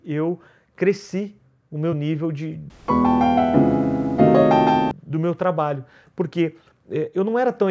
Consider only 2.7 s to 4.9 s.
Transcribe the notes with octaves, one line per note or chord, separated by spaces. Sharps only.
E2 B2 G#3 B3 B5 C#6
G5 A5
F5 G5
E5 F#5
F2 C#3 E3 G#3
C3 D#3 F#3 A3 D#5 F5
C#5 D#5
G5 A5
G5 A5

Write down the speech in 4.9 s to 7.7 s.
do meu trabalho. Porque eu não era tão